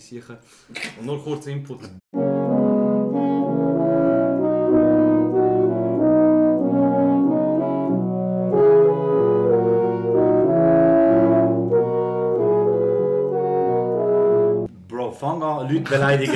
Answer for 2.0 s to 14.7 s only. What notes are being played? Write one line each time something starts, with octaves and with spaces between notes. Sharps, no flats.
C#3 F#3 A#3 C#4
G#3 B3
C#3 F#3
A#3 C#4
C#3 E3 A#3 C#4
C#4 E4
B2 F#3
D#4 F#4
A#2 F#3 B3 D#4
A#2 F#3 D#4 F#4
C#4 E4
B2 F#3 B3 D#4
B2 F#3 A#3 C#4
C#3 F#3 B3 D#4
C#4 E4
B2 F#3
C#3 E3 E4 G#4
G#4 B4
A#2 F#3
F#4 A#4
A#2 F#3
D#4 F#4
C#3 E3 C#4 E4
A#2 F#3
B2 F#3 F#4 A#4
A#2 F#3 E4 G#4
G#4 B4
C#3 F#3
F#4 A#4
B2 F#3
E4 G#4
A#2 F#3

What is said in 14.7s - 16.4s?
Bro, fang an, Leute beleidigen.